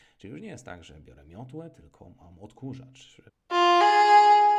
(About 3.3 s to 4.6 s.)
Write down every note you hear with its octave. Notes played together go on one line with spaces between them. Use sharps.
F4
G#4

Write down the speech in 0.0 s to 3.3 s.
Czyli już nie jest tak, że biorę miotłę, tylko mam odkurzacz.